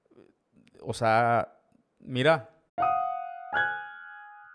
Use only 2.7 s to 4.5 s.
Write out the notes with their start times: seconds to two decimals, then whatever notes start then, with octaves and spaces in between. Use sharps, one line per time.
2.78 F5 F#5 D#6
3.53 G#5 F6 F#6 G#6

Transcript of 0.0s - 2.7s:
O sea, mira,